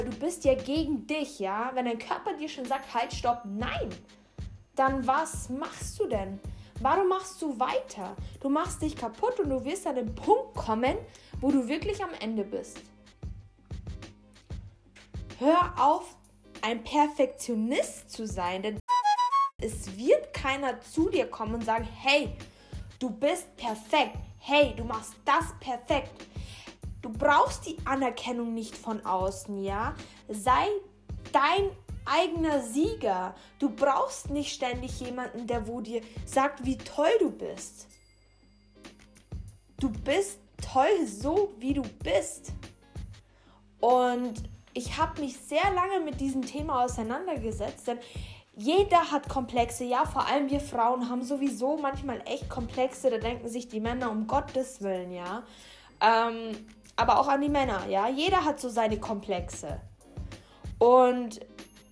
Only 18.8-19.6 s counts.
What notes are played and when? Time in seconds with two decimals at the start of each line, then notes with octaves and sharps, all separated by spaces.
18.89 B5
19.04 G#5
19.17 B5
19.31 C#6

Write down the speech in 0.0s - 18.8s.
du bist ja gegen dich, ja? Wenn dein Körper dir schon sagt, halt, stopp, nein, dann was machst du denn? Warum machst du weiter? Du machst dich kaputt und du wirst an den Punkt kommen, wo du wirklich am Ende bist. Hör auf, ein Perfektionist zu sein, denn